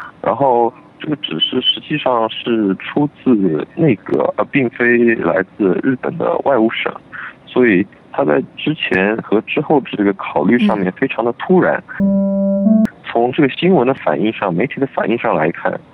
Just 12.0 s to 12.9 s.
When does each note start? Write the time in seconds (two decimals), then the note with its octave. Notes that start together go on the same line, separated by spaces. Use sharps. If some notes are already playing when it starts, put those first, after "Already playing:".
Already playing: G3
12.65 A3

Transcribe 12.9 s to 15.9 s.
从这个新闻的反应上，媒体的反应上来看。